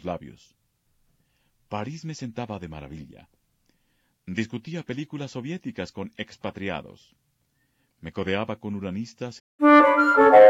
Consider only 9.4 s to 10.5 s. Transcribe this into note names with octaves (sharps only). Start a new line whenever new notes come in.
D4
C#5 B5
F6
C#4 A4 C#5
C5 D#5 F#5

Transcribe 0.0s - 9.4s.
labios. París me sentaba de maravilla. Discutía películas soviéticas con expatriados. Me codeaba con uranistas